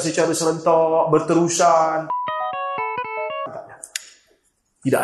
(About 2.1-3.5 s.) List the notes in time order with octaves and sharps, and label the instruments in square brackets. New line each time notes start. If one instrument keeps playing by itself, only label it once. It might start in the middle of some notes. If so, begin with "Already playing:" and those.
Already playing: [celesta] B5
[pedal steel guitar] D#5
[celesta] F#5
[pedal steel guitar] C#5
[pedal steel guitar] A4 [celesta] B5
[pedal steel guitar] B4
A4
[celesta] D#5
[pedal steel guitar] C#5